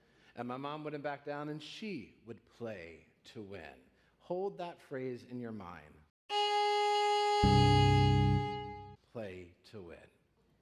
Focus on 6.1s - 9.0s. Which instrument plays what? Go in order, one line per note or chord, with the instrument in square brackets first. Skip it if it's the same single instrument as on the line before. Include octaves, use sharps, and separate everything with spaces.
[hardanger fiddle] G#4
[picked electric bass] C2 G2